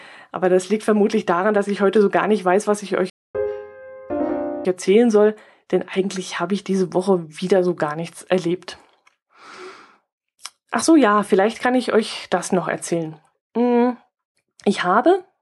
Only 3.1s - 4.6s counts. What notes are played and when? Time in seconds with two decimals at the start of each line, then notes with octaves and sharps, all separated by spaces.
3.35 G#4 C5
4.10 D4 F4
4.20 C4 D#4
4.29 D4 F4